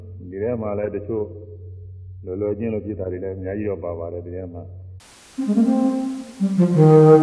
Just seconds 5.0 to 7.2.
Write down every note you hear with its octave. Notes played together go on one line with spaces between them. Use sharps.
C4
G#3
A#3
C4
G3
F3
D#3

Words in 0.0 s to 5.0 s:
ဒီထဲမှာလည်းတချို့လောလောချင်းလို့ဖြစ်တာတွေလည်းအများကြီးတော့ပါပါတယ်ဒီထဲမှာ